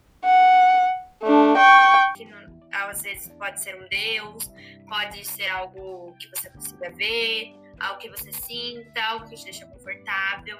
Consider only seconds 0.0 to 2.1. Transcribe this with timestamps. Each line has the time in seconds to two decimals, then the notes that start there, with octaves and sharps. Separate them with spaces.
0.24 F#5
1.23 A3 D4
1.57 G5 C#6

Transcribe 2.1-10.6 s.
que não, às vezes pode ser um Deus, pode ser algo que você consiga ver, algo que você sinta, algo que te deixa confortável,